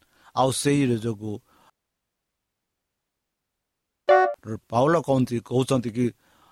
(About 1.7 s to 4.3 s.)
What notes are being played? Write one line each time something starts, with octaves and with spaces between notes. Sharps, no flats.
F#4 D5 F5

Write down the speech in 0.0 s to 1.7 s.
ଆଉ ସେଇ ଯୋଗୁଁ